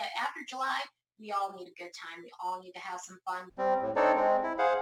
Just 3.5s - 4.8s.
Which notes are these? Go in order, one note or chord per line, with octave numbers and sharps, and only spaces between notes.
G3 C4
A2
C4 D4 D#4 A4 C#5 D5
G#3 C4
E4
G#4 C5 F5 F#5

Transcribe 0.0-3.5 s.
After July, we all need a good time. We all need to have some fun.